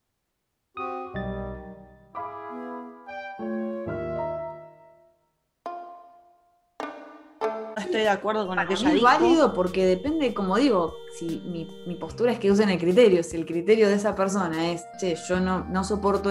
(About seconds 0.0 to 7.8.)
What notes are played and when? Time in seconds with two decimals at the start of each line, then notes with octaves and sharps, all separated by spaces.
0.77 C4 F#4 G4 D#6
1.14 B1 D#3 G3 D#5 A6
2.15 E4 G#4 F5 B5 D6
2.50 B3
3.08 D5 G5
3.39 A3 F4 C#5
3.86 D#2 D#3 E5 F6
4.16 D#5 A#5
5.66 F4
6.80 D4 D#4
7.41 A3 D4 A4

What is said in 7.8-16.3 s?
estoy de acuerdo con aquella Es válido porque depende, como digo, si mi, mi, postura es que usen el criterio, si el criterio de esa persona es, che, yo no, no soporto